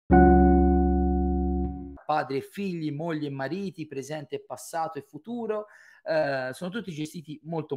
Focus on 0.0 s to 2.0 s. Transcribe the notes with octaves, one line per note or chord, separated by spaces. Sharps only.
C#2 F#3 C#4 F4 F#5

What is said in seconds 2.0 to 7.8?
padri e figli, mogli e mariti, presente passato e futuro, eh, sono tutti gestiti molto